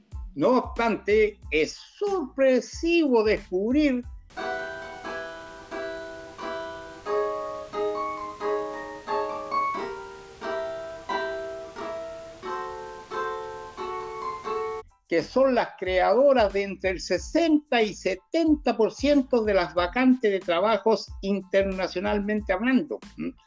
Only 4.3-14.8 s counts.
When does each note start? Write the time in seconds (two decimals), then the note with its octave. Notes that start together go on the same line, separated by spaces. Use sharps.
4.37 E4 G4 B4 F#5
4.59 G5
4.82 F#5
5.04 E4 G4 B4 G#5
5.71 E4 G4 B4
6.38 E4 G4 B4 D6
7.06 D#4 G#4 C#5
7.73 D#4 G#4
7.95 C#6
8.17 C6
8.40 D#4 G#4 C#5 B5
8.73 A#5
9.07 D#4 G#4 C#5 A5
9.29 D6
9.51 C#6
9.74 E4 B5
9.77 G4 A#4
10.41 E4 G4 A#4
11.09 E4 G4 A#4 B5
11.76 G4 A#4
11.81 E4
12.43 F#4 A4 C5
13.11 F#4 A4 C5
13.77 F#4 A4 C#6
14.00 C#6
14.22 C6
14.44 F#4 A4 C#6